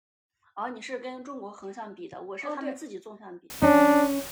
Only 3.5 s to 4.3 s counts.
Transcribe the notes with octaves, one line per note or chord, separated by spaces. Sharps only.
C#4 D4